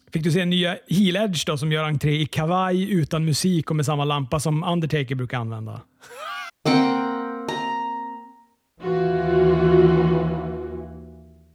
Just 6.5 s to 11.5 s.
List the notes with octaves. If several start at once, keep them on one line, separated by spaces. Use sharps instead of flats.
A#3 C4 F#5 G5
A#5
D#2 E3 F4 F#4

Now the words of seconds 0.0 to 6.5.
Fick du se nya Heel Edge då, som gör entré i kavaj, utan musik och med samma lampa som Undertaker brukar använda?